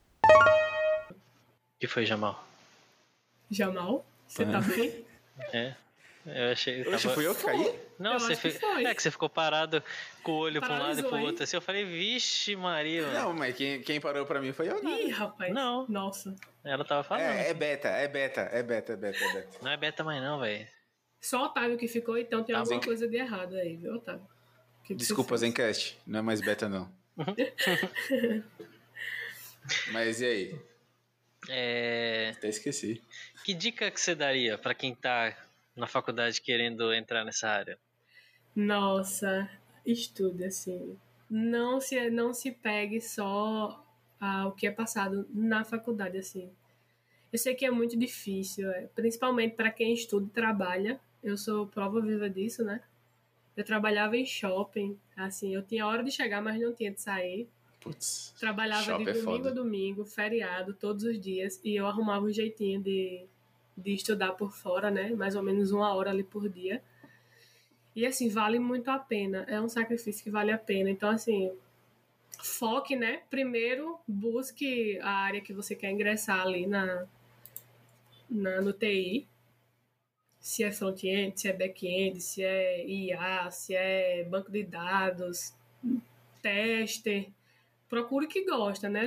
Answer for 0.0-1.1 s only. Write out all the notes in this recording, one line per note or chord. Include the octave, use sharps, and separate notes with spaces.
A5
D#5
C#6
F6
D#5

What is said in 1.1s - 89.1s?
O que foi, Jamal? Jamal, você tá bem? É. Eu achei. Oxe, tava- fui eu que caí? Não, Eu você acho que fi- foi. É que você ficou parado com o olho pra um lado e pro hein? outro. Assim, eu falei, vixe, Maria. Não, mas quem, quem parou pra mim foi eu. Não. Ih, rapaz. Não. Nossa. Ela tava falando. É, é beta, é beta, é beta, é beta, é beta. Não é beta mais não, velho. Só o Otávio que ficou, então tem Tá alguma bem. coisa de errado aí, viu, Otávio? Que Desculpa? Zencast, não é mais beta não. Mas e aí? É... Até esqueci. Que dica que você daria pra quem tá na faculdade querendo entrar nessa área? Nossa, estude assim. Não se, não se pegue só ao que é passado na faculdade, assim. Eu sei que é muito difícil, é, principalmente para quem estuda e trabalha. Eu sou prova viva disso, né? Eu trabalhava em shopping, assim, eu tinha hora de chegar, mas não tinha de sair. Putz. Trabalhava de é domingo foda. a domingo, feriado, todos os dias, e eu arrumava um jeitinho de, de estudar por fora, né? Mais ou menos uma hora ali por dia. E assim, vale muito a pena. É um sacrifício que vale a pena. Então, assim, foque, né? Primeiro, busque a área que você quer ingressar ali na, na no TI. Se é front-end, se é back-end, se é IA, se é banco de dados, tester. Procure o que gosta, né?